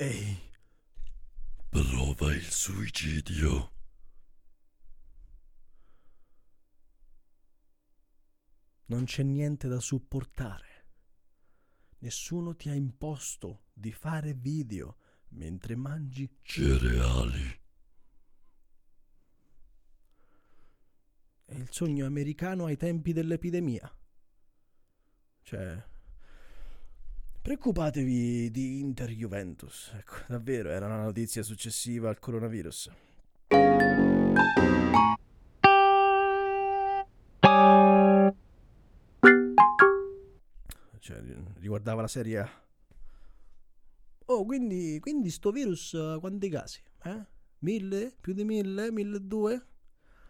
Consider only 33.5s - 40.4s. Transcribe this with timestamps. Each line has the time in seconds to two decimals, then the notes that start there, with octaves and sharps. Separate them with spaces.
33.51 G1 B3 C#4 G#4 F5
33.80 A6
33.97 F#1
34.36 G#5 A5 G6
34.57 B1 F2 C4 G4
34.94 A2 G#5 A#5 C#6
35.64 G4
37.44 G3 C#5 G#5 D6 D#6
39.23 B3 G4 F6 F#6 A6 C7
39.58 G#5 C6
39.79 G4 C#6 F6 G#6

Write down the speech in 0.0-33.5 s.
Ehi. Prova il suicidio. Non c'è niente da supportare. Nessuno ti ha imposto di fare video mentre mangi cereali. È il sogno americano ai tempi dell'epidemia. Cioè, Preoccupatevi di Inter Juventus, ecco, davvero, era una notizia successiva al coronavirus.